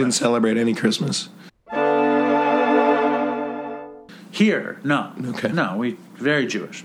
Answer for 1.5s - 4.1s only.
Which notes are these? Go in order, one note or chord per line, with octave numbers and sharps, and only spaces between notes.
D3 B3 D4 F5 A5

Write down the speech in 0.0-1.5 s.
didn't celebrate any Christmas.